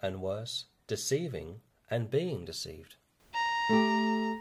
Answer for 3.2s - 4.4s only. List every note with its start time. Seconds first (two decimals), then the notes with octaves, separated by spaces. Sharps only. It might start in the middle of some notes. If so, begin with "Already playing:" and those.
3.34 A#5
3.69 A3 G4